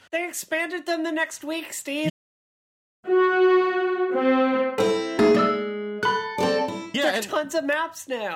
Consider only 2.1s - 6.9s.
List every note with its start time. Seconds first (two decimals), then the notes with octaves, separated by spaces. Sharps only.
3.08 F#4
4.13 C4
4.78 C4 E4 A4 C5
5.19 A3 A#3 D#4 G#4
5.34 G#3 A3 D5 E6
6.03 A4 B5 F#6
6.38 C4 A4 D5
6.68 E4